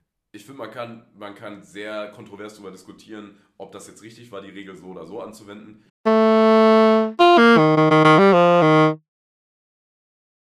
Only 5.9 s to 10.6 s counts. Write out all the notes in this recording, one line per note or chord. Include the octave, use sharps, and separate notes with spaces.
A3
F4
A#3
D#3
D#3
D#3
D#3
G3
F3
D#3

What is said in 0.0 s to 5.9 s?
ich finde, man kann, man kann sehr kontrovers darüber diskutieren, ob das jetzt richtig war, die Regel so oder so anzuwenden.